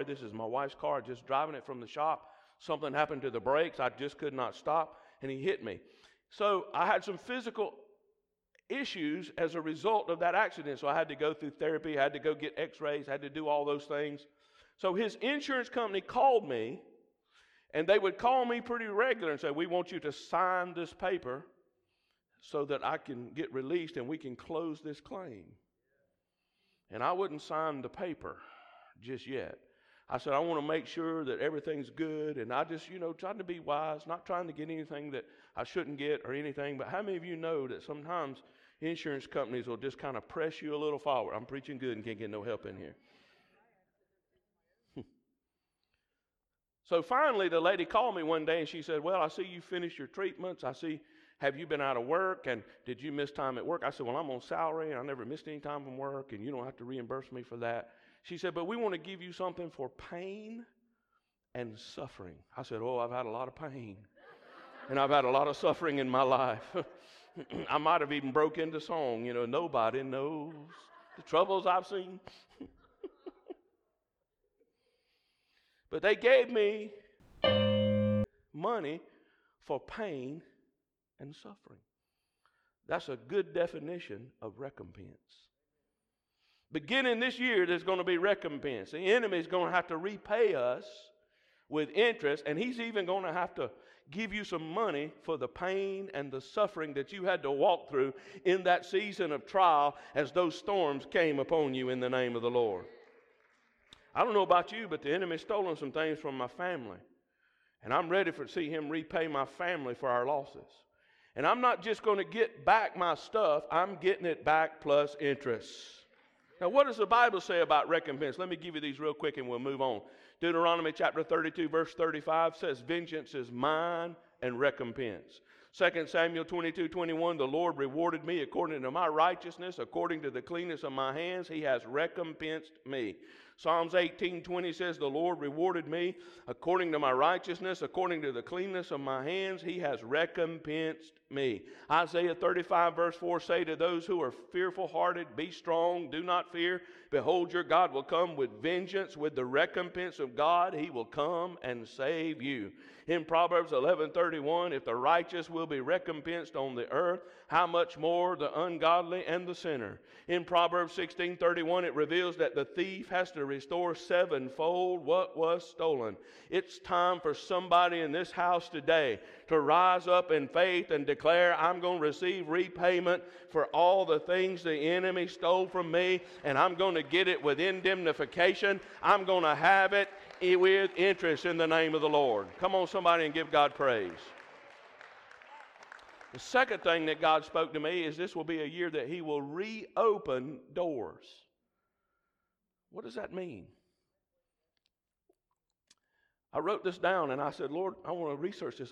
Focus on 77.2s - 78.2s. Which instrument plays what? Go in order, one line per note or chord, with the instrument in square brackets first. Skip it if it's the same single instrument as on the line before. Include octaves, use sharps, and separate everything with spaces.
[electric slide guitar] G#2 C5 D5